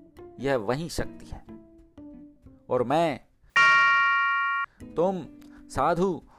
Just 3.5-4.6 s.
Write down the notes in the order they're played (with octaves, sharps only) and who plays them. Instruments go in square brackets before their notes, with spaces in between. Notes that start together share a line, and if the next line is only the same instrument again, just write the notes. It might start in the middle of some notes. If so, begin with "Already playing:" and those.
[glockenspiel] C#6 F6 A#6 D7 F7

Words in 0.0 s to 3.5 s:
यह वही शक्ति है। और मैं,